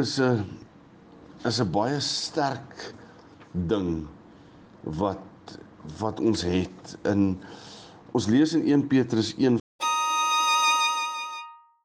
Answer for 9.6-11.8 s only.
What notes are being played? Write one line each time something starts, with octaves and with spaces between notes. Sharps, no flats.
A#5 D#6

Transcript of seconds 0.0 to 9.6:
is 'n is 'n baie sterk ding wat wat ons het in ons lees in 1 Petrus 1